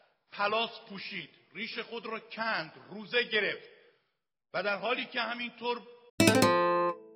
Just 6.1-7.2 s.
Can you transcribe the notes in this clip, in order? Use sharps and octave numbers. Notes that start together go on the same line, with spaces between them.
E4
A3
C4
F3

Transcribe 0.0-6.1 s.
پلاس پوشید. ریش خود را کند روزه گرفت و در حالی که همینطور